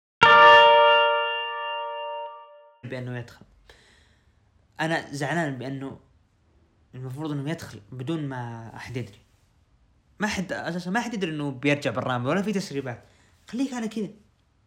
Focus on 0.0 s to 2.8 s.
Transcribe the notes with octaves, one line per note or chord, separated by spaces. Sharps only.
A#4 D5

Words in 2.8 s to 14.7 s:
بأنه يدخل. أنا زعلان بأنه المفروض إنه يدخل بدون ما أحد يدري. ما حد أساسا ما حد يدري إنه بيرجع بال Rumble ولا في تسريبات. خليك على كذا.